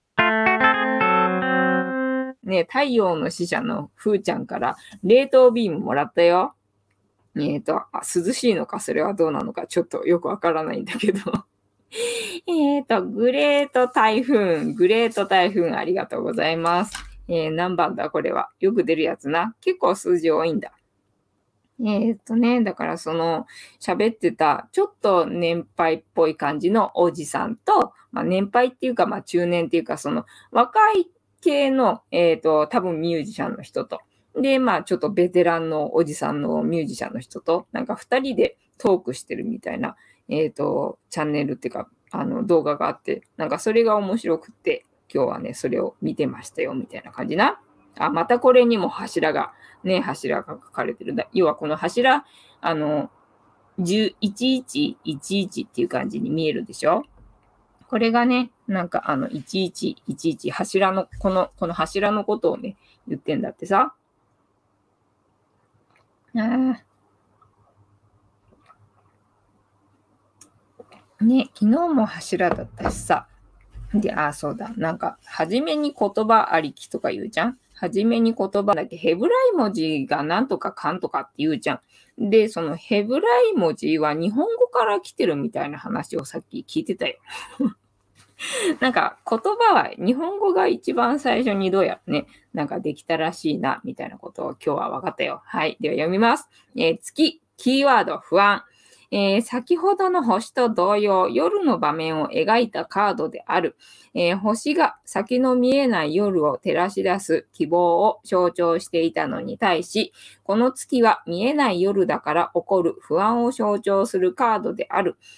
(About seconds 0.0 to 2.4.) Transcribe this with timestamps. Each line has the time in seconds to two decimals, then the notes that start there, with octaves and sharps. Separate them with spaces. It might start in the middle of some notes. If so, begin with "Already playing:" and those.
0.19 A3 F4
0.46 F#4
0.60 C4 A4
0.74 G#4
1.01 F#3 A4
1.42 C4